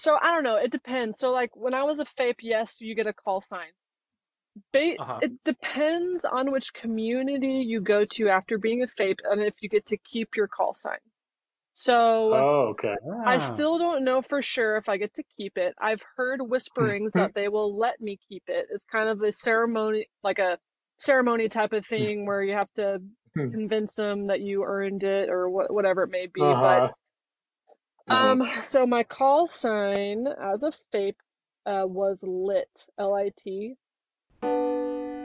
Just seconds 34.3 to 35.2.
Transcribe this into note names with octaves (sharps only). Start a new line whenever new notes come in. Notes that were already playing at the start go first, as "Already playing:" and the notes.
B3 D4